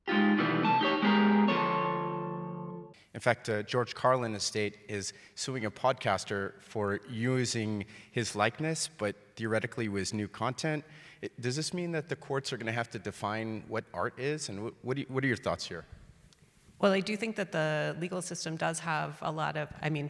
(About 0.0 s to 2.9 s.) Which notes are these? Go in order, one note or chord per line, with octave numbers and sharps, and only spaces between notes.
G#3 D#4 F4 G4
B2 D#3 E3 G3 A3 B3
C2 A3 A5
D#4 G4 C#5
G#3 B3 G4 G#4 A#4
D2 F3 A4 C#5